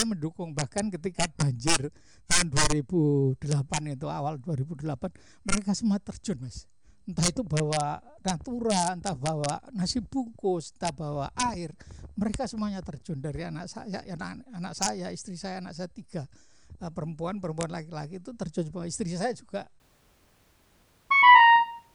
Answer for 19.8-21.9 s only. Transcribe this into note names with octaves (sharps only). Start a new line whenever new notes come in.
C#6
B5
A#5